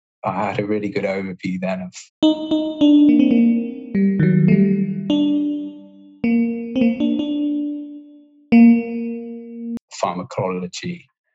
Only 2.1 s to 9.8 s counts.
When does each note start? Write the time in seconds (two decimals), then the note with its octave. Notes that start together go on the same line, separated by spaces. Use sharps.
2.23 D#4
2.51 D#4
2.81 D4
3.09 A#3
3.19 C4
3.31 A#3
3.95 G3
4.20 D#3
4.23 F#3
4.48 A3
4.52 G3
5.10 D4
6.24 A#3
6.76 C4
6.81 A#3
7.00 D4
7.19 D4
8.52 A#3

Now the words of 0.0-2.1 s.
I had a really good overview then of